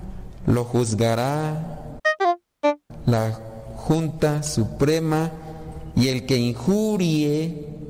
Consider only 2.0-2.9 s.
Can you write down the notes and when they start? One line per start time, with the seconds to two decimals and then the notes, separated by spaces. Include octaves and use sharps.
2.05 D#5
2.20 G4
2.25 F4
2.64 D4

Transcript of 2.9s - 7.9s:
la Junta Suprema y el que injurie